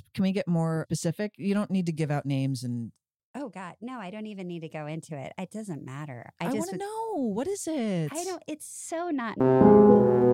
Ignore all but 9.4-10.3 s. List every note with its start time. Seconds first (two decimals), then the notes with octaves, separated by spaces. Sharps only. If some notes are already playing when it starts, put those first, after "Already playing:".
Already playing: C3
9.61 G#3
9.89 B2 B3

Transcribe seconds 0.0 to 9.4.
Can we get more specific? You don't need to give out names, and Oh God, no! I don't even need to go into it. It doesn't matter. I, I, want to know what is it. I don't. It's so not.